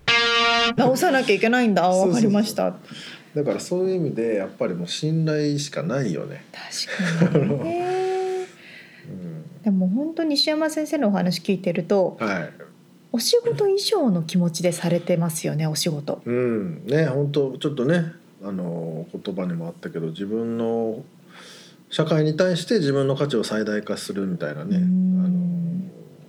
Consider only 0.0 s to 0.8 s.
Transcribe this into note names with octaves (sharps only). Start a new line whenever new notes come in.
A#3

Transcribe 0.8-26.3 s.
直さなきゃいけないんだ。そうそうそうわかりました。だからそういう意味でやっぱりもう信頼しかないよね。確かにね。う んでも本当に西山先生のお話聞いてるとはい。お仕事以上の気持ちでされてますよねお仕事。うん。ね本当ちょっとねあの言葉にもあったけど自分の社会に対して自分の価値を最大化するみたいなねあうのん